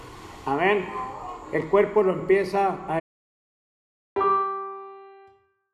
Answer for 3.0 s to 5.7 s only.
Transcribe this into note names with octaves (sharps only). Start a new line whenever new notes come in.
G4 B5 D6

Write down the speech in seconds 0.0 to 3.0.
Amén. El cuerpo lo empieza a